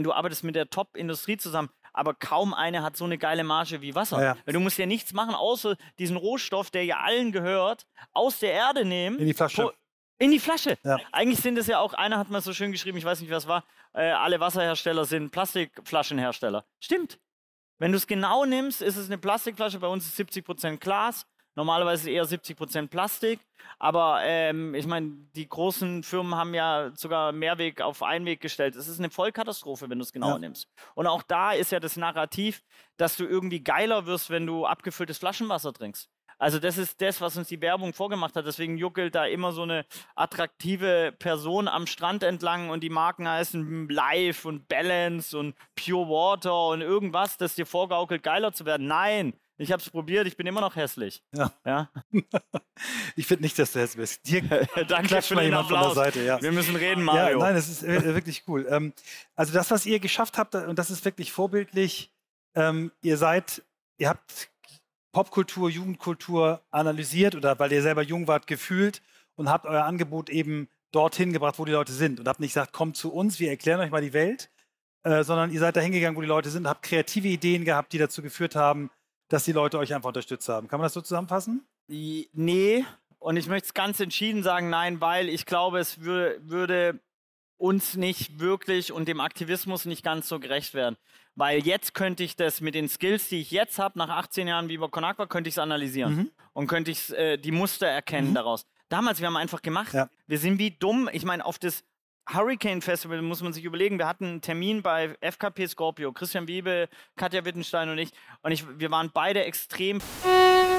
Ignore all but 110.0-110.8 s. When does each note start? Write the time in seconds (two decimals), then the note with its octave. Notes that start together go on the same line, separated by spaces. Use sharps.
110.24 F#4